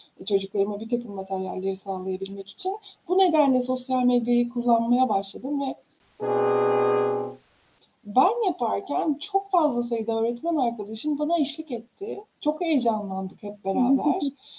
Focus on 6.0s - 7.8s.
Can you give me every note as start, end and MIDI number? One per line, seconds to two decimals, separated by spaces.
6.21 7.30 47
6.21 7.30 60
6.21 7.30 62
6.21 7.30 68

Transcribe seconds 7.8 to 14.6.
ben yaparken çok fazla sayıda öğretmen arkadaşım bana eşlik etti. Çok heyecanlandık hep beraber.